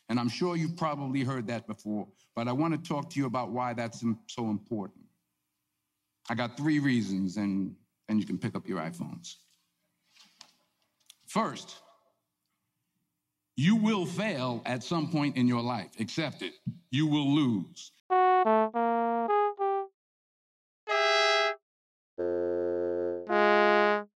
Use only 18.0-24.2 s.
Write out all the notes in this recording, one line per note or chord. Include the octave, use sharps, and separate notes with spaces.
F#4
A3
A#3
G#4
G4
G4 G#4 E5
F2
G#3 F4